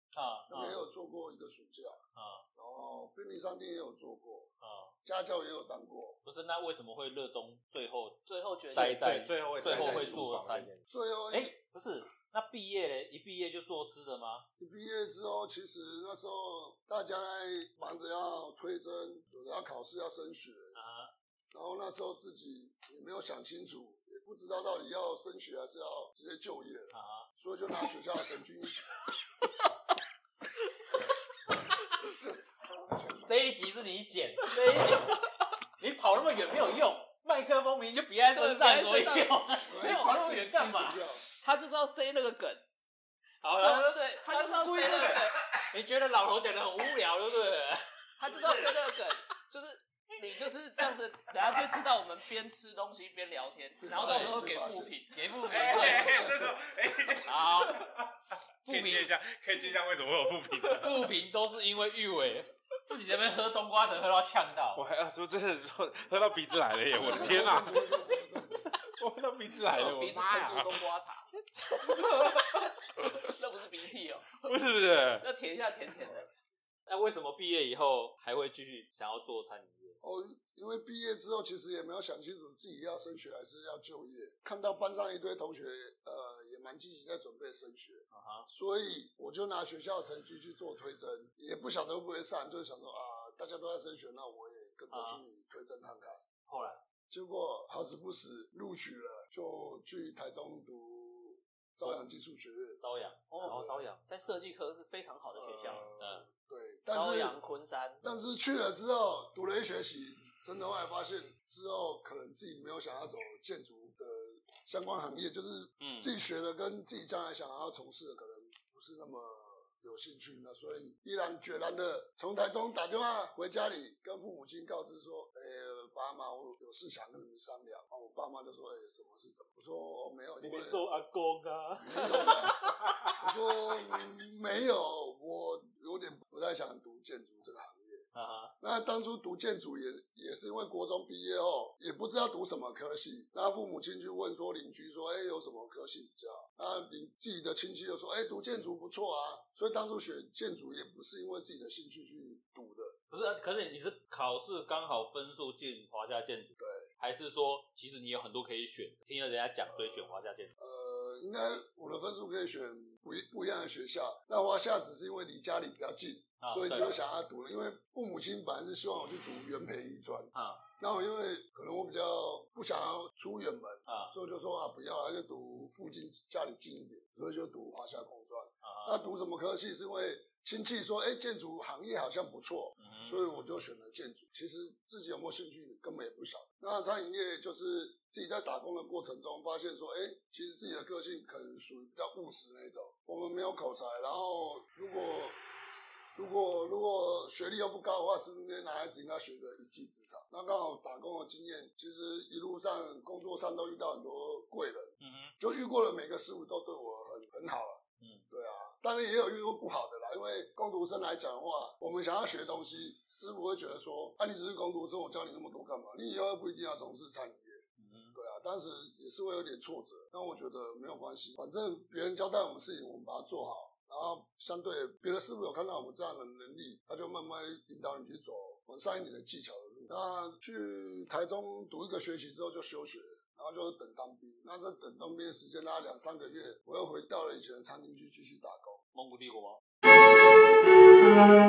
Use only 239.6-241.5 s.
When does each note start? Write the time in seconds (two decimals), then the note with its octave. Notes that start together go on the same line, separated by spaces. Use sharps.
239.84 A4 C#5
240.18 A4
240.64 F#4 A4
241.03 G#3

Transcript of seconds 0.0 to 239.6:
啊那边也有做过一个暑假，啊然后便利商店也有做过，啊！家教也有当过。不是，那为什么会热衷最后最后决定栽在对，最后会最后会做餐最后哎，不是，那毕业嘞？一毕业就做吃的吗？一毕业之后，其实那时候大家在忙着要推甄，有的要考试要升学，啊，然后那时候自己也没有想清楚，也不知道到底要升学还是要直接就业，啊，所以就拿学校的成绩一起。这一集是你剪，这一集你跑那么远没有用，麦克风明明就别在身上，所以用。没有跑那么远干嘛？他就是要塞那个梗，好了，对他就是要塞那个梗，你觉得老头讲的很无聊，对不对？他就是要塞那个梗，就是你就是这样子，等下就知道我们边吃东西边聊天， 然后到时候给副评， 给副评，哎哎哎这种哎，好，副评。可以接一下，可以接一下为什么会有负评的？复评都是因为玉伟自己在那边喝冬瓜茶喝到呛到我，还要说，真的喝喝到鼻子来了耶！我的天啊，我喝到鼻子来了，我鼻子的妈呀！冬瓜茶，那不是鼻涕哦，不是不是，那舔一下甜甜的。那为什么毕业以后还会继续想要做餐饮业？哦，因为毕业之后其实也没有想清楚自己要升学还是要就业，看到班上一堆同学，呃，也蛮积极在准备升学，啊哈，所以我就拿学校的成绩去做推甄，也不晓得会不会上，就是想说啊，大家都在升学，那我也跟着去推甄看看。后来结果好死不死录取了，就去台中读朝阳技术学院。朝阳，然后朝阳，在设计科是非常好的学校，嗯。对，但是朝阳、昆山，但是去了之后读了一学期，真的后来发现之后可能自己没有想要走建筑的相关行业，就是嗯。自己学的跟自己将来想要从事的可能不是那么有兴趣，那所以毅然决然的从台中打电话回家里跟父母亲告知说，呃，爸妈，我有事想跟你们商量。啊，我爸妈就说，哎、什么事？怎么？我说、哦、没有，因为阿公啊，没有啊我说、嗯没有，我有点不太想读建筑这个行业。啊，那当初读建筑也也是因为国中毕业后也不知道读什么科系，那父母亲就问说邻居说，哎、有什么科系比较好？那邻自己的亲戚就说，哎、读建筑不错啊。所以当初选建筑也不是因为自己的兴趣去读的，不是啊，可是你是考试刚好分数进华夏建筑，对，还是说其实你有很多可以选，听了人家讲，所以选华夏建筑？呃，应该我的分数可以选不一不一样的学校。那华夏只是因为离家里比较近，啊所以就想要读了。因为父母亲本来是希望我去读原培医专，啊那我因为可能我比较不想要出远门，啊所以就说啊不要了，就读附近家里近一点，所以就读华夏工专。啊！那读什么科系是因为亲戚说，哎、建筑行业好像不错，嗯所以我就选了建筑。其实自己有没有兴趣根本也不晓得。那餐饮业就是自己在打工的过程中发现说，哎、其实自己的个性可能属于比较务实那种。我们没有口才，然后如果如果如果学历又不高的话，是不是那些男孩子应该学个一技之长？那刚好打工的经验，其实一路上工作上都遇到很多贵人，就遇过了每个师傅都对我很很好了。嗯，对啊，当然也有遇过不好的啦。因为工读生来讲的话，我们想要学东西，师傅会觉得说，啊，你只是工读生，我教你那么多干嘛？你以后又不一定要从事餐饮业。嗯哼，对啊，当时也是会有点挫折，但我觉得没有关系，反正别人交代我们事情，我们把它做好。然后相对别的师傅有看到我们这样的能力，他就慢慢引导你去走往上一点的技巧的路。那去台中读一个学期之后就休学，然后就是等当兵。那这等当兵的时间大概两三个月，我又回到了以前的餐厅去继续打工。蒙古帝国吗？